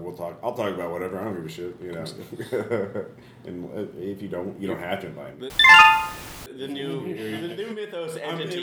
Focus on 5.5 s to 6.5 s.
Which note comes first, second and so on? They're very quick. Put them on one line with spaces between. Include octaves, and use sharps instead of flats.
A6 C6 A5 F6 D#6